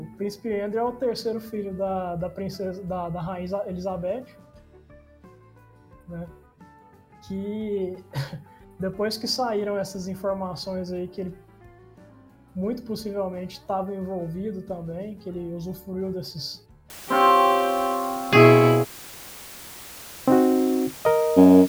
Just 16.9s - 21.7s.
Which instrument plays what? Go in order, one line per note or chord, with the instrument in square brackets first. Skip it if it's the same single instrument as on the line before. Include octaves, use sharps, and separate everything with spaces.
[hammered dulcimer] C4 F4 C#5 [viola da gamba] G4
[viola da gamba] B2 E4 [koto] G#4
[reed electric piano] C4 D#4 F#4
A#4 D#5
[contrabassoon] F#2